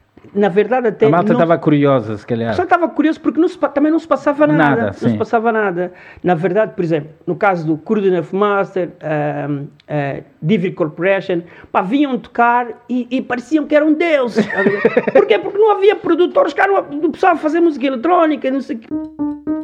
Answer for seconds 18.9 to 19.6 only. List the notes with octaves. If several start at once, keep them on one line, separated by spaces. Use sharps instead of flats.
D#4
D4
D#4